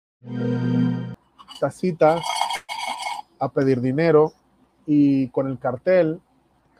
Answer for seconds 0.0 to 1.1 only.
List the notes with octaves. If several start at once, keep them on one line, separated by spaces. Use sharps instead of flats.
B2 F3 G#3 B3 A#4 G6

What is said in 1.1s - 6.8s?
tacita a pedir dinero y con el cartel.